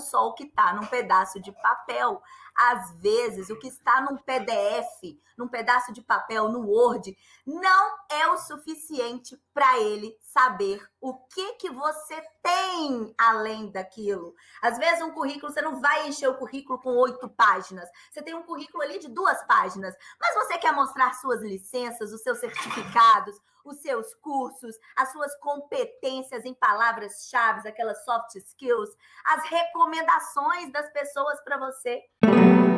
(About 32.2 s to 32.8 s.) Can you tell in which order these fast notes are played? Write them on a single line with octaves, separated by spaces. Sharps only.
A3 G3 B3 F#3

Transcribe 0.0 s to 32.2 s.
só o que está num pedaço de papel. Às vezes, o que está num PDF, num pedaço de papel, no Word, não é o suficiente para ele saber o que que você tem além daquilo. Às vezes, um currículo, você não vai encher o currículo com oito páginas. Você tem um currículo ali de duas páginas. Mas você quer mostrar suas licenças, os seus certificados, os seus cursos, as suas competências em palavras-chave, aquelas soft skills, as recomendações das pessoas para você.